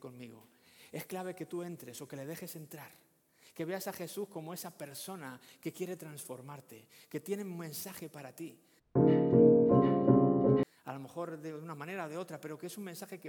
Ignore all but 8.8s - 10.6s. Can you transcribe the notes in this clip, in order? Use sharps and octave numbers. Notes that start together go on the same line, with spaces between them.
C#3 F3 A#3 D#4
C#3 F3 A#3 D#4
C#3 G3 C4 F4
C#3 G3 C4 F4
C#3 G#3 C4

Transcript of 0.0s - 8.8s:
conmigo. Es clave que tú entres o que le dejes entrar. Que veas a Jesús como esa persona que quiere transformarte, que tiene un mensaje para ti.